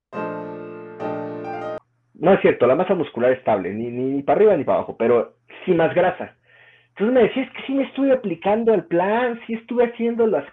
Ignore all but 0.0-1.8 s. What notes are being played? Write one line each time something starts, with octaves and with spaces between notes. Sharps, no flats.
A#2 F3 A3 D4 C5 D#5
A#2 F3 A3 D4 D#5 G5
G5
F5
D#5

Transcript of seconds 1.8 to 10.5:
no es cierto, la masa muscular estable, ni, ni, para arriba ni para abajo, pero sin más grasa. Entonces me decía, es que sí me estuve aplicando el plan, sí estuve haciendo las